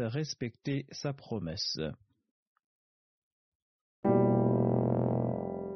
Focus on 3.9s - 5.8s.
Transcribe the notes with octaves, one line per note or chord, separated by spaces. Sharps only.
F1 B2 G3 A#3 E4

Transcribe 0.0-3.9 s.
respecter sa promesse.